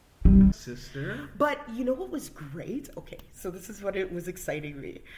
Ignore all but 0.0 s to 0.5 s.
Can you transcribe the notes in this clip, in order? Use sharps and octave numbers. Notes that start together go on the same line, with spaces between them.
G3